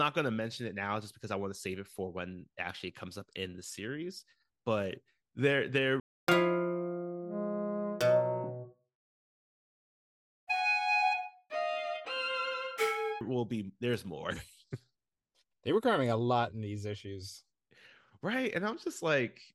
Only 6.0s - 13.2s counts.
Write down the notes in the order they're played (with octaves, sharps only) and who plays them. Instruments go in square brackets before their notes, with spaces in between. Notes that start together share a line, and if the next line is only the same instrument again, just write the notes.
[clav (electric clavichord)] F3 F5 [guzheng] E4 C#5
[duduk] G#3
[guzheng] B2 [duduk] F#3
[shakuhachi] F#5 [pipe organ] G#5
[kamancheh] D#5 F5
C5 F6
[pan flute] A4 [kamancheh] G#5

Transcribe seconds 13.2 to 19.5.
will be there's more. they were cramming a lot in these issues. Right. And I'm just like,